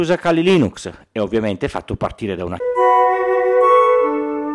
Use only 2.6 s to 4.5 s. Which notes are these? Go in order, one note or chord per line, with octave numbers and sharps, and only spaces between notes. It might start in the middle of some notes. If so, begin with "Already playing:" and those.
Already playing: B4
F#4 B5
B4
A4 C#6
D4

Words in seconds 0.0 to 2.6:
usa Kali Linux, è ovviamente fatto partire da una